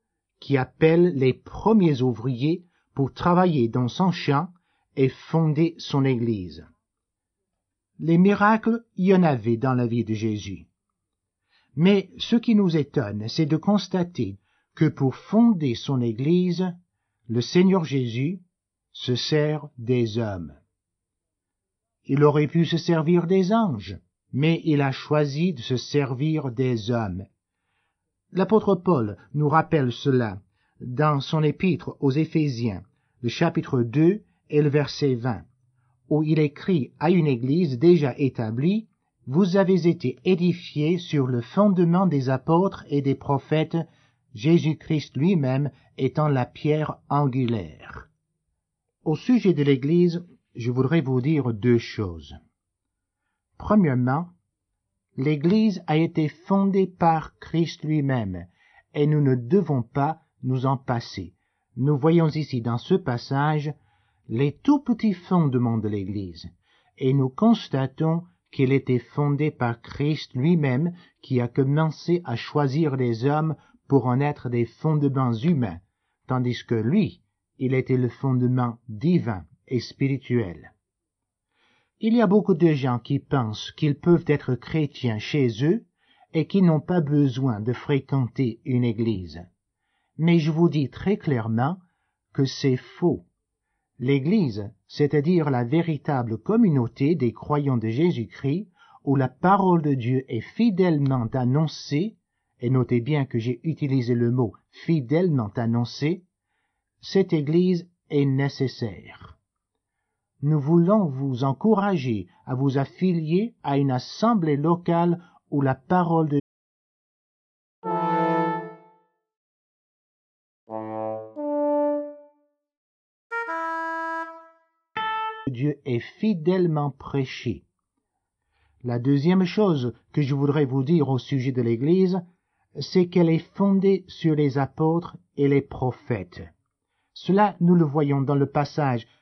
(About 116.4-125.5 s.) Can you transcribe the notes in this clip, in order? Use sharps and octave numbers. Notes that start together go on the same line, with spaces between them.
E3 F3 A4
A2
D4
A#4
E4
A4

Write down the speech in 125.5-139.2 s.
Dieu est fidèlement prêchée. La deuxième chose que je voudrais vous dire au sujet de l'Église, c'est qu'elle est fondée sur les apôtres et les prophètes. Cela, nous le voyons dans le passage